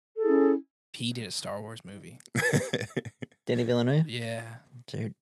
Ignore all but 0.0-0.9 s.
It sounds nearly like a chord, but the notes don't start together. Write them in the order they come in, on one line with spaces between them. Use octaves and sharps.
A4 G#4 E4 C#4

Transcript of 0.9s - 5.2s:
he did a Star Wars movie. Danny Villeneuve, Yeah. dude,